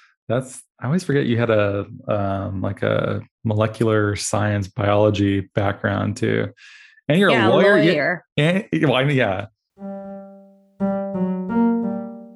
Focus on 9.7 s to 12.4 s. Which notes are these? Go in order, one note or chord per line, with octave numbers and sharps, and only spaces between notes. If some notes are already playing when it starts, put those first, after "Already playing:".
G3
G3
F#3
A#3
G3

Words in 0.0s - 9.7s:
That's I always forget you had a um, like a molecular science biology background too, and you're yeah, a lawyer. lawyer. Yeah, well, I mean, yeah,